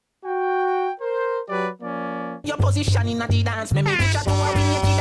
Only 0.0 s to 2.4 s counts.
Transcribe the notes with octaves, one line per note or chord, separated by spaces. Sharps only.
F#4 G5
A#4 C5
F#3 G4 B4 D5
F3 A#3 C#4 D5